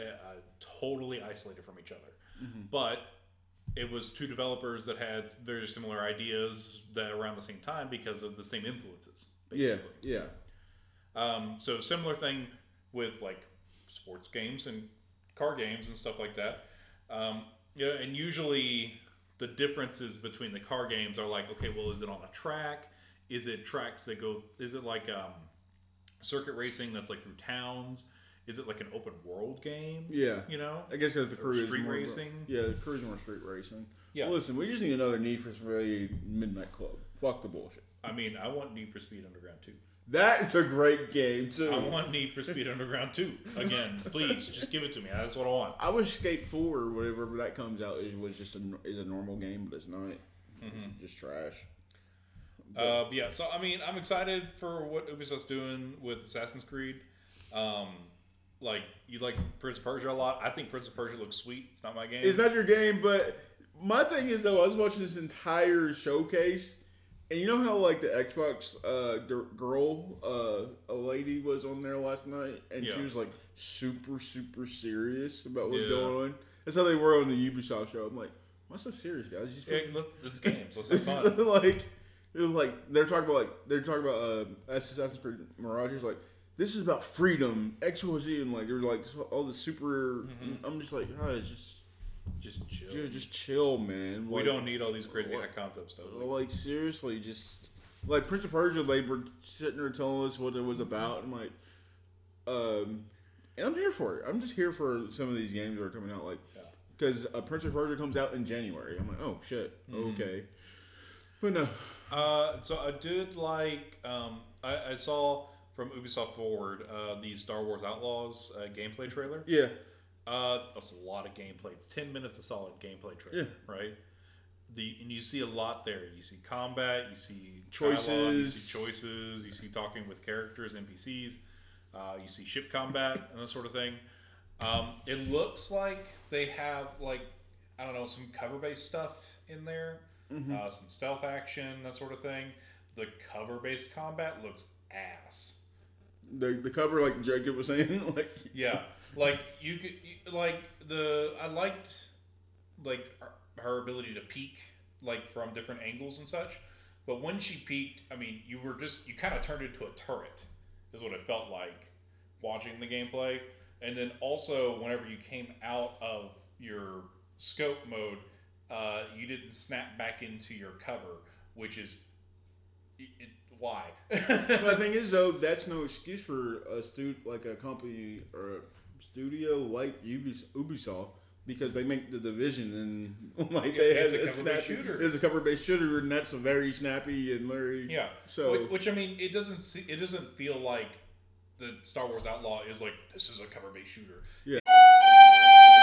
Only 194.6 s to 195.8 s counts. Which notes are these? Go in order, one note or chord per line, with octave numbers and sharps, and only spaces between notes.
F#5
G5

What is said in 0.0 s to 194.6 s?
uh, totally isolated from each other. Mm-hmm. But it was two developers that had very similar ideas that around the same time because of the same influences. Basically. Yeah. Yeah. Um, so similar thing with like sports games and car games and stuff like that. Um, yeah, and usually the differences between the car games are like, okay, well, is it on a track? Is it tracks that go? Is it like um, circuit racing that's like through towns? Is it like an open world game? Yeah. you know. I guess because the Or crew is street more, racing? Yeah, the crew's more street racing. Yeah. Well, listen, we just need another Need for Speed Midnight Club. Fuck the bullshit. I mean, I want Need for Speed Underground too. That's a great game too. I want Need for Speed Underground 2 again. Please, just give it to me. That's what I want. I wish Skate Four or whatever that comes out is was just a is a normal game, but it's not. Mm-hmm. It's just trash. Uh, but yeah, so I mean, I'm excited for what Ubisoft's doing with Assassin's Creed. Um, like you like Prince of Persia a lot. I think Prince of Persia looks sweet. It's not my game. It's not your game, but my thing is though, I was watching this entire showcase, and you know how like the Xbox uh, girl, uh, a lady was on there last night, and she was like super super serious about what's Yeah. going on. That's how they were on the Ubisoft show. I'm like, why so serious, guys? Yeah, supposed let's, it's games. Let's have fun. like it was like they're talking about like they're talking about uh, Assassin's Creed Mirages like. This is about freedom, X, Y, Z, and like there's like all the super. Mm-hmm. I'm just like, oh, it's just Just chill. Dude, just chill, man. we don't need all these crazy What? high concept stuff. Like seriously, just like Prince of Persia, they were sitting there telling us what it was about. I'm like, um, and I'm here for it. I'm just here for some of these games that are coming out, like because uh, Prince of Persia comes out in January. I'm like, oh shit, Mm-hmm. okay. But no, Uh, so I did like um, I, I saw from Ubisoft Forward uh, the Star Wars Outlaws uh, gameplay trailer. yeah, Uh, that's a lot of gameplay. It's ten minutes of solid gameplay trailer, Yeah. right? The and you see a lot there. You see combat, you see Choices. dialogue, you see choices, you see talking with characters, NPCs, uh, you see ship combat and that sort of thing. Um, it looks like they have like I don't know some cover based stuff in there, uh, some stealth action, that sort of thing. The cover based combat looks ass. the the cover, like Jacob was saying, like Yeah, like you could you- like the I liked like her, ability to peek like from different angles and such. But when she peeked, I mean, you were just you kind of turned into a turret, is what it felt like watching the gameplay. And then also, whenever you came out of your scope mode, uh, you didn't snap back into your cover, which is it, it, why? But the thing is, though, that's no excuse for a stu- like a company or a studio like Ubis- Ubisoft because they make the division and like they have a snappy- shooter. It's a cover-based shooter, and that's a very snappy and very Yeah. So which, which I mean, it doesn't see, it doesn't feel like the Star Wars Outlaw is like this is a cover based shooter. Yeah.